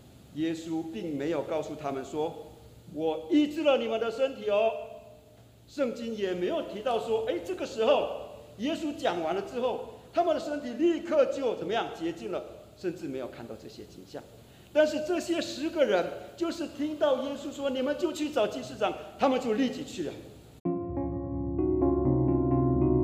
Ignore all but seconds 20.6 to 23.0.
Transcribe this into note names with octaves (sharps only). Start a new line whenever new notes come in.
F3 C#4 F4
C#2
C#4
F3
C#2
C#2 D#4 F#4
C#2 C#4 F4
C3 C4 D#4
F3 C#4 F4
C3 C#4 F4
C#2
D#4 F#4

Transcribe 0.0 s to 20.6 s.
耶稣并没有告诉他们说：“我医治了你们的身体哦。”圣经也没有提到说，哎，这个时候耶稣讲完了之后，他们的身体立刻就怎么样洁净了，甚至没有看到这些景象。但是这些十个人就是听到耶稣说，你们就去找祭司长，他们就立即去了，